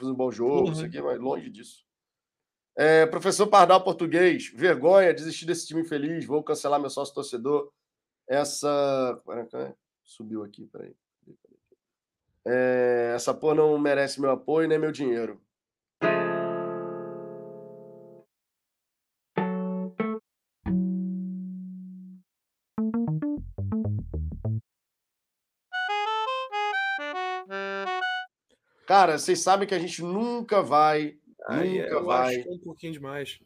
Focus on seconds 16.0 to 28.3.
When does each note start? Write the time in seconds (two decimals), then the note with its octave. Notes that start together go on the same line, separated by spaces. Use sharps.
16.01 C#3 F3 G#3 A3
19.38 F#3 A4
20.00 A3
20.66 F#3 E4
22.78 A3
22.94 A#3
23.08 D#3
23.22 D4
23.37 F1
23.58 G2
23.72 A3
23.85 G#2
23.99 D#1
24.14 D#2
24.32 D1
24.45 A2
25.74 F#5
25.89 G#4
26.06 A4
26.27 C5
26.52 G#4
26.73 G5
26.99 D4
27.14 F#4
27.49 G3
27.86 F#4
28.01 F#5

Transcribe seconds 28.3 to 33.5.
Cara, vocês sabem que a gente nunca vai. Aí nunca vai. é um pouquinho demais.